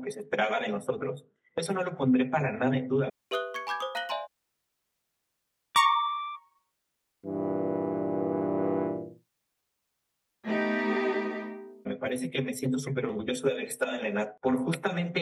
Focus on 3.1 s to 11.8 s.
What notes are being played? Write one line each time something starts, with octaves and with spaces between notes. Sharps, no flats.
G4 B4 E5 D#6 F#6 G7
C#6 G#6 C#7
G#5 B5 D6 G6 G#6
C5 D#6
F5 A#5 F#6 A#6 F#7 G7
D5 E5 G#5 A#5 C6 F#7
A#5 C#6 D6
G2 A#2 E3
A3 B3 D#4 G4